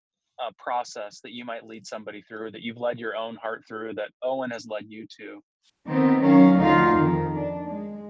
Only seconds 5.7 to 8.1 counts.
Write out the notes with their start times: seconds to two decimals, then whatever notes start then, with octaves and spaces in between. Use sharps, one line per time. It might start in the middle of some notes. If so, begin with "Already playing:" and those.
5.88 D#3 B3 C4
6.20 D#3 F#3 C#4 F5
6.58 D2 D3 F3 D#4 F4 F5
6.93 F2 D#3
7.35 D4
7.67 G#3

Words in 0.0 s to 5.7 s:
uh, process that you might lead somebody through that you've led your own heart through that owen has led you to